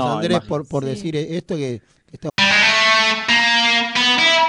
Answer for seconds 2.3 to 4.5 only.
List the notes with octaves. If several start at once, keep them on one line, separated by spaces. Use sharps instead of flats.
G3
G#3
A3
A#3
B3
E4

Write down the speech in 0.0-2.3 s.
No, Andrés por, por Sí. decir esto que, que está